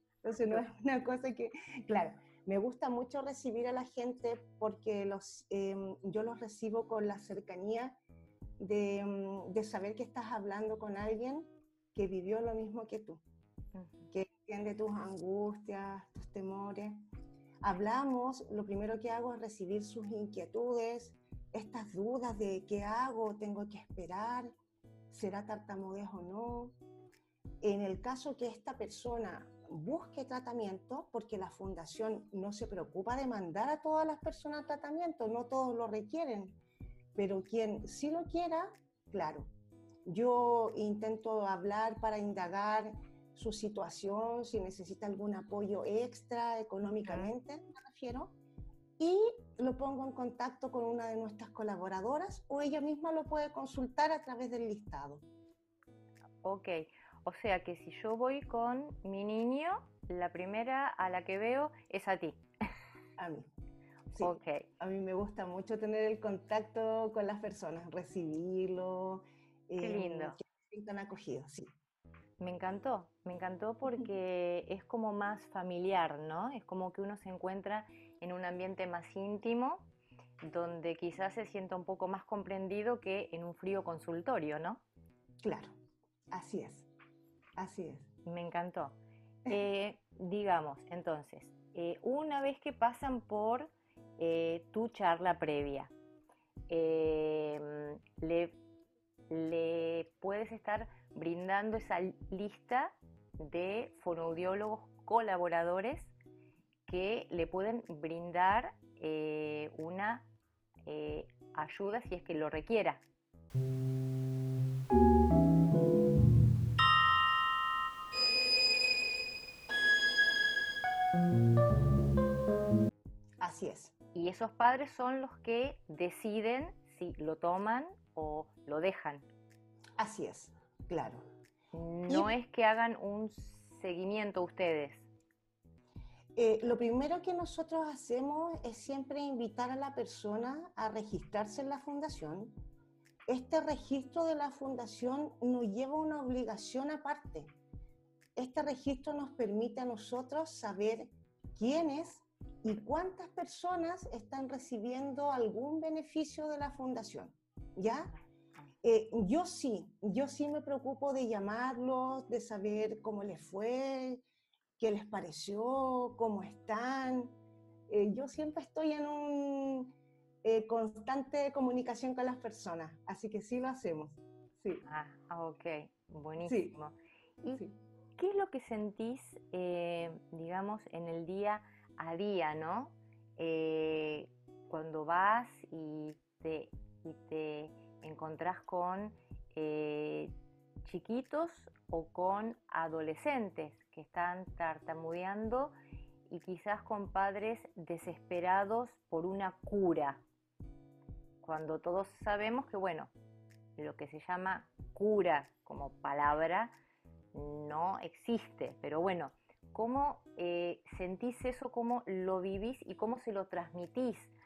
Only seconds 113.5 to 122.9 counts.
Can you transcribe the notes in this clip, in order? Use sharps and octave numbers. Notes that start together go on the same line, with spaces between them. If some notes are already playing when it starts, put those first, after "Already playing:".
C3
D2 A#3 B3 F#4 G4 G#5
E3 C#4 D#4 E5
D3 G#3 F4 B4
C#2 F#2 A#2 D#3
C6 D#6 E6 A#6 F7 G7
D#7
G#6
F#5
F3
A#2
D5
C#2
C#2
C5
G#3
A2